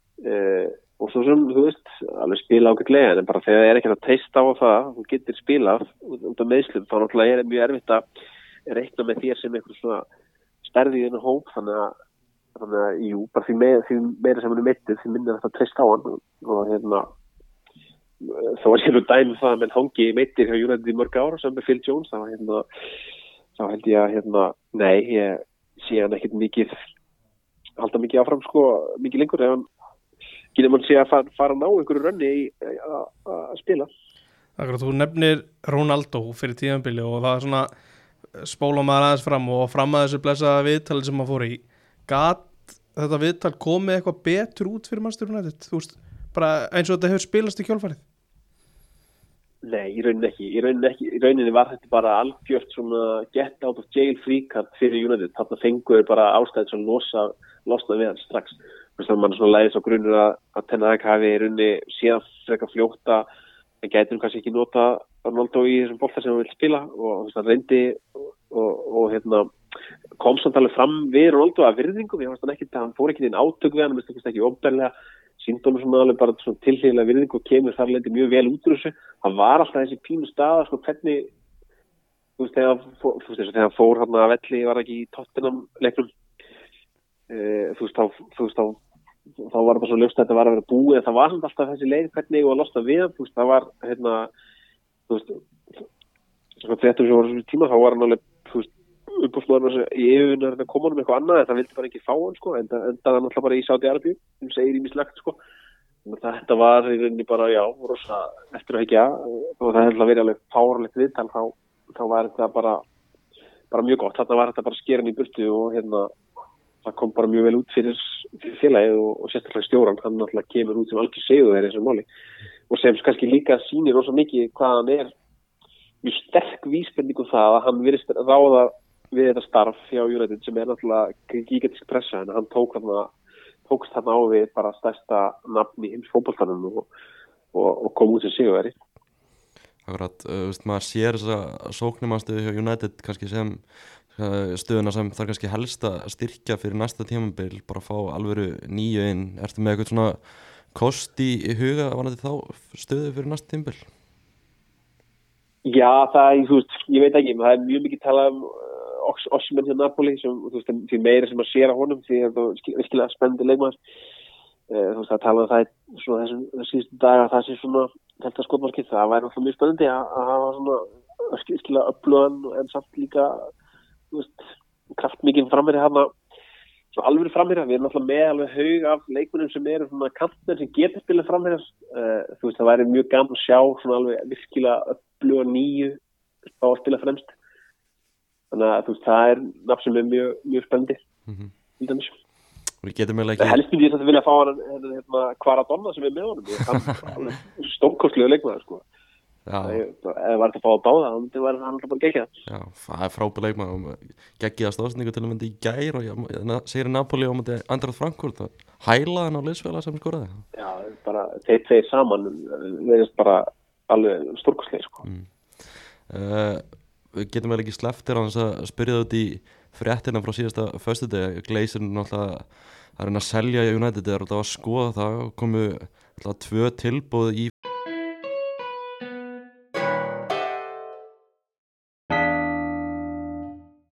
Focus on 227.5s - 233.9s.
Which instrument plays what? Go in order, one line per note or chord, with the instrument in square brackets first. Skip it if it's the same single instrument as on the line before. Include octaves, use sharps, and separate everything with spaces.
[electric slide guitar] B4
E4
C#5
B4
B3
[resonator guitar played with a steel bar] A#2 D#3 G3 G#4 B4 C#5
G4 A4 C5 D#5 E5 F#5
[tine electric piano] E2 D4 F5 D#6 B6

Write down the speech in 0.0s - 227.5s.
uh, og svo sem, þú veist alveg spila ágætlega, en bara þegar það er ekki að treysta á það, þú getur spilað út af meðslum, þá náttúrulega er það mjög erfitt að reikna með þér sem einhver svona stærði í þennan hóp þannig að, þannig að jú, bara því, með, því meira sem hann er meittur því minna þetta treyst á hann. Og, og hérna þá var sér nú dæmi um það að menn hangi meittir hjá Júrændi í mörg ára sem með Phil Jones þá, hérna, þá held ég að hérna, nei, ég sé hann ekkit mikið halda mikið áfram sko, mikið lengur ef hann getur mann sé að fara, fara að ná einhverju rönni að að spila Akkurat, þú nefnir Ronaldo fyrir tíðanbili og það er svona spóla maður aðeins fram og fram að þessu blessaða viðtali sem maður fór í gat þetta viðtal komið eitthvað betur út fyrir Master United, þú veist bara eins og þetta hefur spilast í kjálfarið Nei, í rauninni ekki. Í rauninni, ekki. Í rauninni var þetta bara algjört svona get out of jail free card fyrir United. Þarna fenguður bara ástæðið sem losa, losna við hann strax. Mann svona leiðis á grunur að, að Tenag hafi í rauninni síðan frekar fljóta en gæti nú kannski ekki nota Ronaldo í þessum bolta sem hann vil spila og hann reyndi og, og, og hérna kom samt alveg fram við Ronaldo að virðingum, ég veist hann ekki hann fór ekki inn átök við hann, mér finnst ekki ofberlega síndónu svona alveg bara svona tilhýrlega virðingu og kemur þar leiti mjög vel út úr þessu. Hann var alltaf þessi pínu staða sko hvernig þú veist þegar, fó- þú veist, þegar hann fór hann að velli var ekki í tottenham leiknum? E, þú veist þá þá var bara svo ljóst að þetta var að vera búið. Það var alltaf þessi leið hvernig og að losna við veist það var hérna þú veist svona fréttum sem voru svona tíma þá var hann alveg uppbúrsmaður í yfirvinnar að koma með eitthvað annað það vildi bara ekki fá hann sko en það hann alltaf bara í Saudi Arabíu sem segir í mislegt sko að þetta var í rauninni bara já rosa eftir að hekja. Og það hefði verið alveg fáralegt viðtal þá, þá var þetta bara bara mjög gott, þarna var þetta bara skerin í burtu og hérna það kom bara mjög vel út fyrir, fyrir félagið og, og sérstaklega stjóran, hann náttúrulega kemur út sem algjör segðu þeir eins og máli. Og sem kannski líka sýnir rosa mikið hvað hann er. Mjög sterk vísbending um það að hann virðist ráða við þetta starf hjá United sem er náttúrulega gigantisk pressa en hann tók þarna tókst þarna á við bara stærsta nafn í heims fótballtanum og, og, og kom út sem sigurveri Akkurat, uh, veist, maður sér þessa sóknumanstöðu hjá United kannski sem stöðuna sem þarf kannski helst að styrkja fyrir næsta tímabil, bara fá alvöru nýju inn, ertu með eitthvað svona kost í huga vanandi þá stöðu fyrir næsta tímabil? Já, það þú veist, ég veit ekki, það er mjög mikið talað um uh, Ossimenn hjá Napoli sem, þú veist, því meira sem að sér á honum því að það er virkilega spennandi leikmaður uh, þú veist, það talað um það svona þessum síðustu daga það sé svona þetta skotmarkið, það væri náttúrulega mjög spennandi að, að hafa svona virkilega upplöðan en samt líka kraftmikið framverið hana svo alveg framherja, við erum náttúrulega með alveg haug af leikmennum sem eru svona kantmenn sem getur spilað framherja. Uh, þú veist það væri mjög gaman að sjá svona alveg virkilega öfluga nýju á að spila fremst. Þannig að þú veist það er nafn sem er mjög, mjög spennandi. Mhm. til dæmis. Við getum eiginlega ekki helst myndi ég þetta vilja fá hann hérna, hérna, Kvaradonna sem er með honum. Hann stórkostlega leikmaður sko. Það var þetta að fá að báða þá var hann alltaf bara gegja já, það er frábæð leikmaður og geggiða stóðsningu til að myndi í gær og segir Napoli á myndi Andrat Frankfurt og hæla hann á liðsfélag sem skoraði. Já, bara þeir tveir saman verðist bara alveg stórkostlega sko. uh, Við getum eiginlega ekki sleftir á þess að spyrja það út í fréttina frá síðasta föstudegi Gleisir náttúrulega að reyna að selja United eða að skoða það og komu náttúrulega tvö tilbúð í